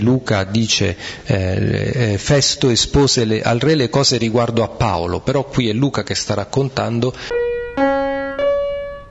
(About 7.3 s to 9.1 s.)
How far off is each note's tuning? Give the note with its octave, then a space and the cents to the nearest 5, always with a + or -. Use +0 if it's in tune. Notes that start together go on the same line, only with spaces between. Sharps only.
A#4 +45
C#4 -20
C#5 +40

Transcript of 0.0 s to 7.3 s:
Luca dice eh, eh, Festo espose le, al re le cose riguardo a Paolo, però qui è Luca che sta raccontando